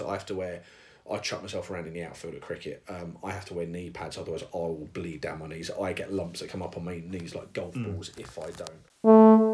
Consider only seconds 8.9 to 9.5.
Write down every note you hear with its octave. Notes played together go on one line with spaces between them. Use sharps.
A3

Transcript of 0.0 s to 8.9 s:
I have to wear. I chuck myself around in the outfield at cricket. Um, I have to wear knee pads, otherwise I will bleed down my knees. I get lumps that come up on my knees like golf balls if I don't.